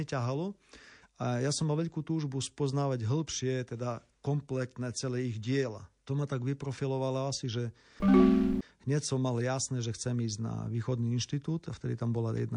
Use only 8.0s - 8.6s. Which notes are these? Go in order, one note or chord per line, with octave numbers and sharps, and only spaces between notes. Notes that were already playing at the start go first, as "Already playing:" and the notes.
G3
C4
F#4
A3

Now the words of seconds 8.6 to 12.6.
hneď som mal jasné, že chcem ísť na východný inštitút a vtedy tam bola jedna